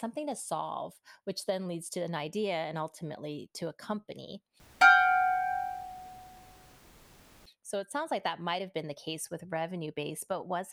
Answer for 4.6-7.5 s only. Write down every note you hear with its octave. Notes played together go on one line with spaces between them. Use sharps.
F#5 G5 F6